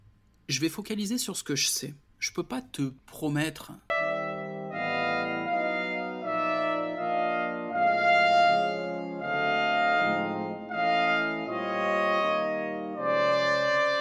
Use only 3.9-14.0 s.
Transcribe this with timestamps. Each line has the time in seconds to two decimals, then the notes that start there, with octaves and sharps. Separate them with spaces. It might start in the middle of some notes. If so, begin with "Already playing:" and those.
Already playing: D5 E5
3.98 D#3 G3 C4
4.72 A2 E3 G3 B3 E4 D#5 F5
5.47 F#3 B3 D#4 D#5 F5
6.21 A#2 F3 A#3 D#4 D5 E5
6.96 F3 A#3 D4 F4 D#5 F5
7.71 A2 F3 G#3 C4 D#5 F5
8.46 C#3 F3 G#3 C#4
9.21 D3 F#3 A3 C4 D#5 F5
9.97 A2 F3 G#3 C4 D#4
10.71 E3 A3 C#4 E4 D#5 F5
11.46 A#2 G3 C4 F4 C#5 D#5
12.20 D#3 G3 A#3 D#4
12.95 C3 F3 G#3 C#4 C5 D5
13.70 C#3